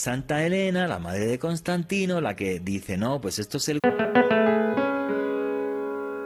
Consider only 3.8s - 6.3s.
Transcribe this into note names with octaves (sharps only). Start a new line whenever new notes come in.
G#3 B3
A3
B3 B4
A3
G#4
C#4
G#3